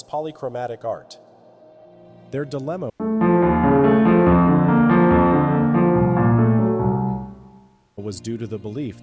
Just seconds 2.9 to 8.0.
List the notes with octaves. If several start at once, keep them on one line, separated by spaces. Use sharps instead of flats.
A3
F3
D#2
C#3
A3
F3
F2
D3
A#3
F3
F2
D3
A#3
F3
C2
A#2
A3
F#3
C2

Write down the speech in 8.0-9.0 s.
was due to the belief